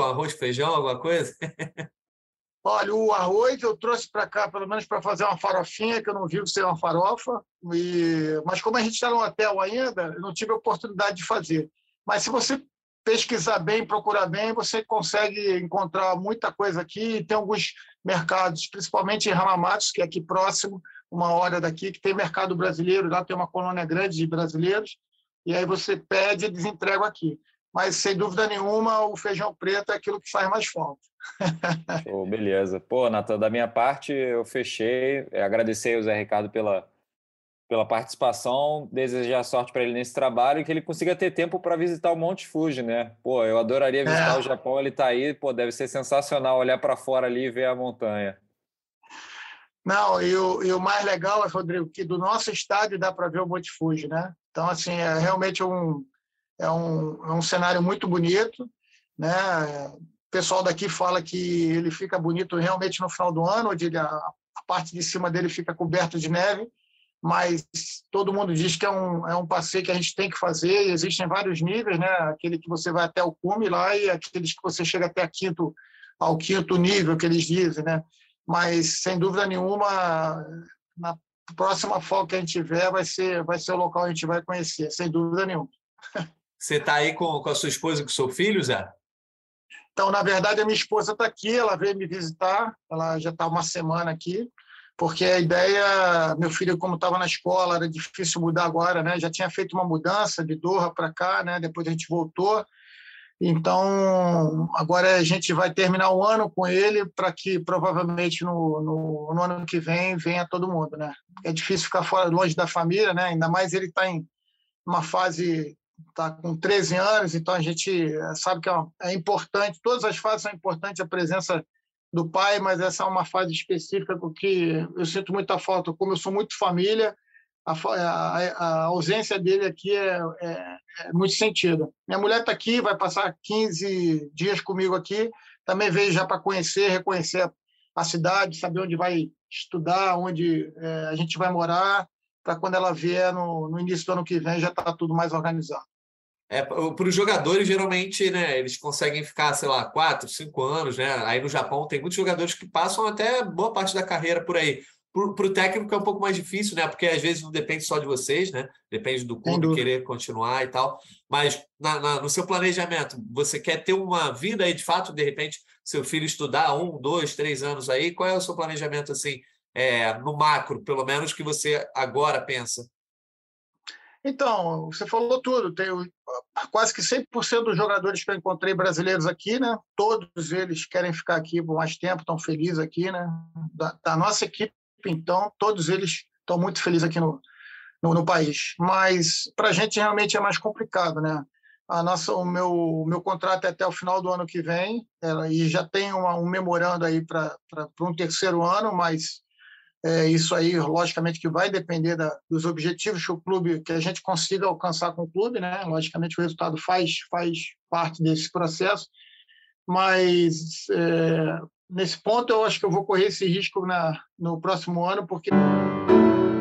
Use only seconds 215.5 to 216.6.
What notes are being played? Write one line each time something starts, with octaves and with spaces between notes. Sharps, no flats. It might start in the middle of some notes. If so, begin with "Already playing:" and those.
Already playing: G2 D3 F#3
B2 F#3 A3 E4